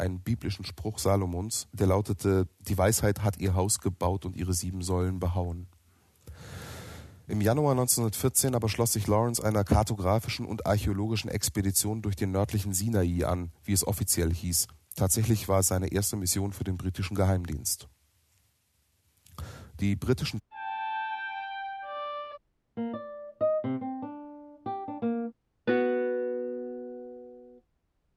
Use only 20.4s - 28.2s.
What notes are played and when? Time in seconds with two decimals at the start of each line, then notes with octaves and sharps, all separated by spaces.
20.55 G5 A5
21.85 D5
22.77 A#3
22.93 D5
23.41 D#5
23.64 C3
23.81 C4
24.02 D4
24.66 G4
24.88 D4
25.02 A#3
25.67 B3 F#4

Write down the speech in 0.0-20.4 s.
einen biblischen Spruch Salomons, der lautete, die Weisheit hat ihr Haus gebaut und ihre sieben Säulen behauen. Im Januar 1914 aber schloss sich Lawrence einer kartografischen und archäologischen Expedition durch den nördlichen Sinai an, wie es offiziell hieß. Tatsächlich war es seine erste Mission für den britischen Geheimdienst. Die britischen